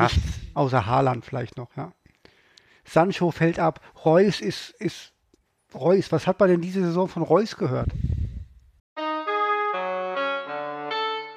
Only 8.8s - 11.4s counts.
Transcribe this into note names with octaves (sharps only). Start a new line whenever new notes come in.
D#4
G#4
F#3
C#4
D3
A4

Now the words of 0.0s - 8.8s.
nichts, außer Haaland vielleicht noch, ja. Sancho fällt ab. Reus ist, ist, Reus, was hat man denn diese Saison von Reus gehört?